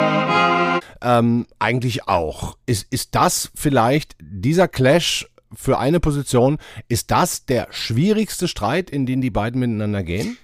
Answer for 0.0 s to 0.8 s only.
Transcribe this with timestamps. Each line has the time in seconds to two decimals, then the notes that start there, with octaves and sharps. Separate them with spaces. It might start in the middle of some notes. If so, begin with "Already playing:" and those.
Already playing: D#3 G#3 C4 D#4
0.28 F3 C4 F4 G#4